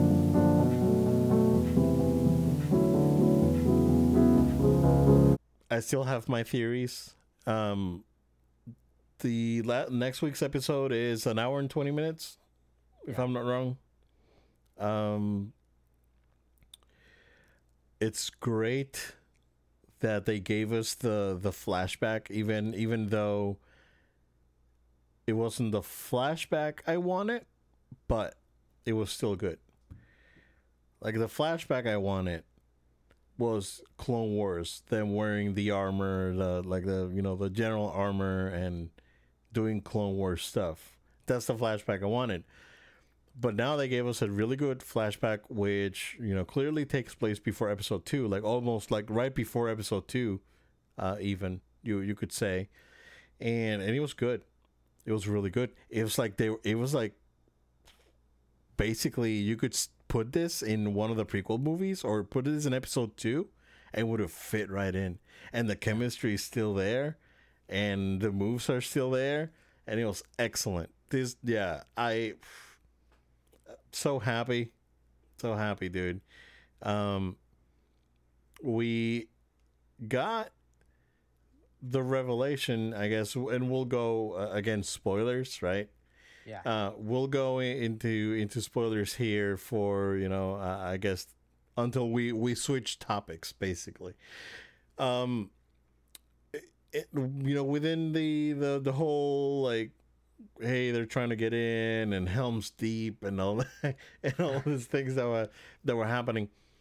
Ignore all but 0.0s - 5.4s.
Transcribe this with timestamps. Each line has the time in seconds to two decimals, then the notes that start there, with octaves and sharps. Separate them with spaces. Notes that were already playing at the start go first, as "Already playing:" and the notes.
Already playing: F#2 D3 F3 A#3 D4
0.11 F#2
0.34 D3 F3 A#3 D4
0.58 B2
0.81 F#3
0.87 A3
1.06 B2
1.30 F#3 A3
1.53 E2
1.76 C3 E3
1.99 E2
2.23 C3 E3
2.47 D3
2.71 F#3 A3 C#4 E4
2.94 D3
3.17 F#3 A3 C#4 E4
3.42 E2
3.65 C#3 F#3 B3 E4
3.88 E2
4.12 C#3 F#3 B3 E4
4.36 C#2
4.59 C#3 F3 G#3
4.83 C#2
5.07 C#3 F3 G#3